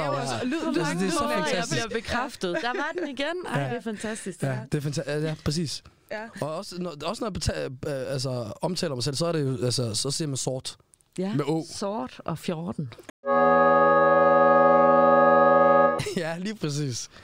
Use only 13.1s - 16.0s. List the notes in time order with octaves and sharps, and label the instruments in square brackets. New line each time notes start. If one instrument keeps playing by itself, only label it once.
[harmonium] E2 B3 G#4 C#5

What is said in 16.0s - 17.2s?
ja, lige præcis.